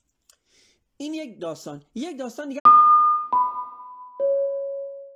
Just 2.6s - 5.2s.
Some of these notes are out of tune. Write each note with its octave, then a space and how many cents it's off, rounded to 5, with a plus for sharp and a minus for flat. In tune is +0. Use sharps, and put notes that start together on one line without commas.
D#6 -40
B5 +15
C#5 -5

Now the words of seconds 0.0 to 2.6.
این یک داستان. یک داستان دیگه